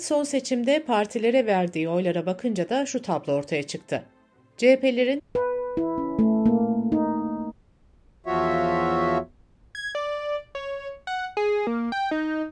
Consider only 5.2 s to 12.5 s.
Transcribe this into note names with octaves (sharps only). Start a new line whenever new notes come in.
B4
E4
C#4
A3
A#3
D#4
E2 F3 F4 F#4 C#5 E5
G#6
D5
C#5
F#5
G#4
A#3
G5
D#4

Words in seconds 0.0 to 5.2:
son seçimde partilere verdiği oylara bakınca da şu tablo ortaya çıktı. CHP'lerin